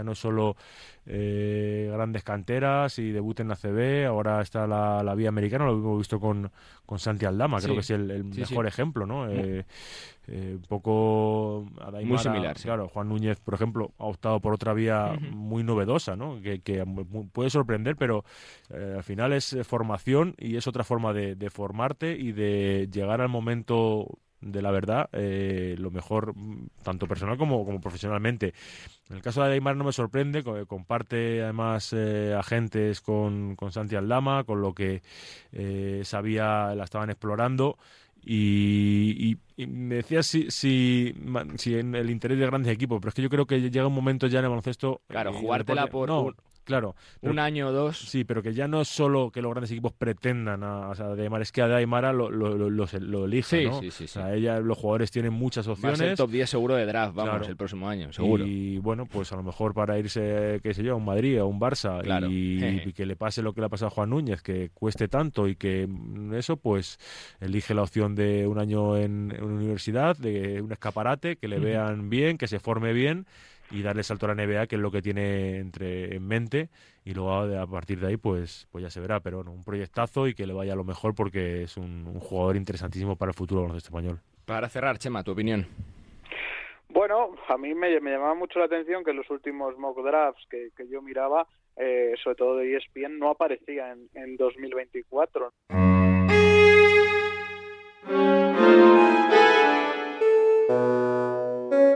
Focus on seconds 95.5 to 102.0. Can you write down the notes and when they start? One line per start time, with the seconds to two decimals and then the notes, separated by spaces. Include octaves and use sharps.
95.71 F#2
96.30 G#4
98.07 G3 C#4
98.56 A3 A#3 D#4 F4 A4 C5
98.97 E4 G#5
99.30 G#4 A4 B4 E5 F#5 G#5
99.62 D4
100.21 A4
100.69 B2
101.71 C#4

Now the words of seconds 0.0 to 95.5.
no es solo eh, grandes canteras y debut en la CB, ahora está la, la vía americana, lo hemos visto con, con Santi Aldama, creo que es el, el Sí, mejor sí. ejemplo, ¿no? Eh, eh, un poco... Adaimara, Muy similar. Claro, Juan Núñez, por ejemplo, ha optado por otra vía muy novedosa, ¿no? Que, que puede sorprender, pero eh, al final es eh, formación y es otra forma de, de formarte y de llegar al momento de la verdad eh, lo mejor mm, tanto personal como, como profesionalmente. En el caso de Aymar no me sorprende, co- comparte además eh, agentes con, con Santi Aldama, con lo que eh, sabía, la estaban explorando y, y- y me decías si, si, si en el interés de grandes equipos, pero es que yo creo que llega un momento ya en el baloncesto... Claro, eh, jugártela deporte- por no, Claro. un año o dos. Sí, pero que ya no es solo que los grandes equipos pretendan a, o sea, de Aymara, es que a Aymara lo, lo, lo, lo, elige, Sí, ¿no? sí, sí, O sea, ella, los jugadores tienen muchas Va a opciones. ser top 10 seguro de draft, vamos, Claro. el próximo año, seguro. Y bueno, pues a lo mejor para irse, qué sé yo, a un Madrid, a un Barça, Claro. y, y que le pase lo que le ha pasado a Juan Núñez, que cueste tanto y que mm, eso, pues elige la opción de un año en, en una universidad, de un escaparate, que le vean bien, que se forme bien y darle salto a la NBA, que es lo que tiene entre en mente, y luego a partir de ahí, pues, pues ya se verá, pero bueno, un proyectazo y que le vaya a lo mejor porque es un, un jugador interesantísimo para el futuro del baloncesto español. Para cerrar, Chema, tu opinión. Bueno, a mí me, me llamaba mucho la atención que en los últimos mock drafts que, que yo miraba, eh, sobre todo de ESPN, no aparecía en, en 2024,